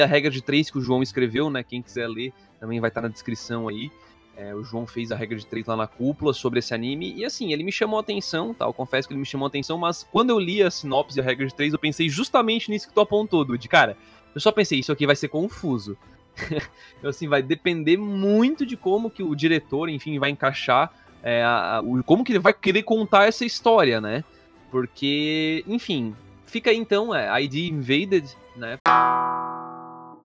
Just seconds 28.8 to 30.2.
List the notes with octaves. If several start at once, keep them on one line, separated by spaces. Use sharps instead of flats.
B2 E3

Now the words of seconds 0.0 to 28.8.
a regra de três que o João escreveu, né? Quem quiser ler também vai estar na descrição aí. É, o João fez a regra de três lá na cúpula sobre esse anime. E assim, ele me chamou a atenção, tá? Eu confesso que ele me chamou a atenção, mas quando eu li a sinopse e a regra de três, eu pensei justamente nisso que tu apontou, Dude. Cara, eu só pensei, isso aqui vai ser confuso. então, assim, vai depender muito de como que o diretor, enfim, vai encaixar. É, a, a, o, como que ele vai querer contar essa história, né? Porque, enfim, fica aí então, é, ID Invaded, né?